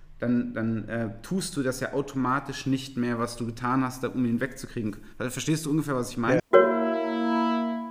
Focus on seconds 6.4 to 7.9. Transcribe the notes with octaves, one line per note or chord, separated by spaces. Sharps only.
A#3 E4 F#4 A#4 C#5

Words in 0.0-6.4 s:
dann, dann äh, tust du das ja automatisch nicht mehr, was du getan hast, um ihn wegzukriegen. Verstehst du ungefähr, was ich meine?